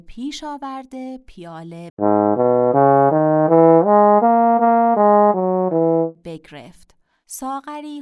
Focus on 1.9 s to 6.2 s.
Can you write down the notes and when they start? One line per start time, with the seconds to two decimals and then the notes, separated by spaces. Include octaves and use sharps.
2.00 G#2
2.36 B2
2.74 C#3
3.11 D#3
3.48 E3
3.85 G#3
4.22 A#3
4.59 A#3
4.96 G#3
5.34 F#3
5.71 E3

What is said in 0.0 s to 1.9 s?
پیش آورده پیاله